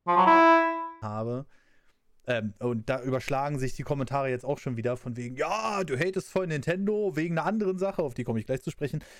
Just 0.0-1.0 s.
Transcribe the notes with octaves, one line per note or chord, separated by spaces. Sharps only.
F3
F#3
E4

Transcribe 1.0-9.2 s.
habe, ähm, und da überschlagen sich die Kommentare jetzt auch schon wieder von wegen, ja, du hatest voll Nintendo wegen einer anderen Sache, auf die komme ich gleich zu sprechen.